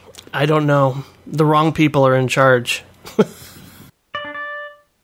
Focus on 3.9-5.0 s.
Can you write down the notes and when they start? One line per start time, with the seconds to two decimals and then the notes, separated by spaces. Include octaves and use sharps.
4.15 D5
4.25 D4
4.35 D5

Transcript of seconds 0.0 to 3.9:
I don't know. The wrong people are in charge.